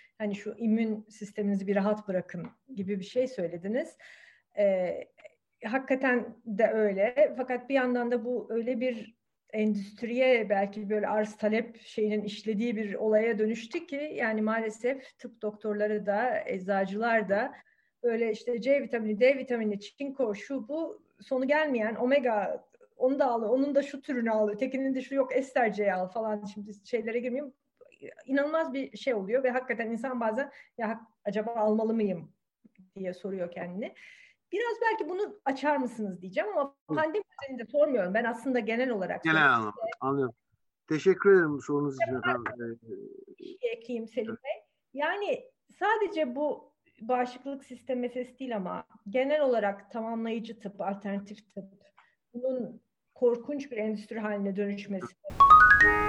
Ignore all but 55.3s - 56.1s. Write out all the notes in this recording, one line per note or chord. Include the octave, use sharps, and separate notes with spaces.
C#6
D#6
F#6
G#6
D#4 G#4 F#5 A#5 A#6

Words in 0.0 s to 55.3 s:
hani şu immün sisteminizi bir rahat bırakın gibi bir şey söylediniz. E, hakikaten de öyle. Fakat bir yandan da bu öyle bir endüstriye belki böyle arz talep şeyinin işlediği bir olaya dönüştü ki yani maalesef tıp doktorları da eczacılar da böyle işte C vitamini, D vitamini, çinko, şu bu sonu gelmeyen omega onu da al, onun da şu türünü al, tekinin de şu yok ester C al falan şimdi şeylere girmeyeyim. İnanılmaz bir şey oluyor ve hakikaten insan bazen ya acaba almalı mıyım diye soruyor kendini. Biraz belki bunu açar mısınız diyeceğim ama pandemi üzerinde sormuyorum. Ben aslında genel olarak. Genel anlamda anlıyorum. Teşekkür ederim sorunuz için efendim. Şey ekleyeyim Selim Bey. Yani sadece bu bağışıklık sistemi meselesi değil ama genel olarak tamamlayıcı tıp, alternatif tıp bunun korkunç bir endüstri haline dönüşmesi,